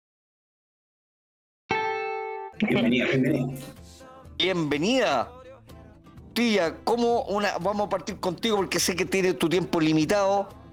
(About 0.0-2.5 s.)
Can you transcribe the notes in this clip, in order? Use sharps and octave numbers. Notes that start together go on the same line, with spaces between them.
G4 A4 A5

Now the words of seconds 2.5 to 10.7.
Bienvenida, bienvenida. Bienvenida. Tía, ¿cómo una, vamos a partir contigo porque sé que tienes tu tiempo limitado.